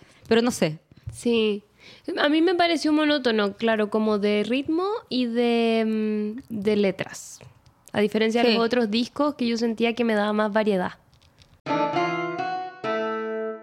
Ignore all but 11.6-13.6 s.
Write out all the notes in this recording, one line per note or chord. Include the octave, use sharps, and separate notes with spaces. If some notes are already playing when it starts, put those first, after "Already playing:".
D#3 E3 A3 D4
E3 F4
F#4
A3 E4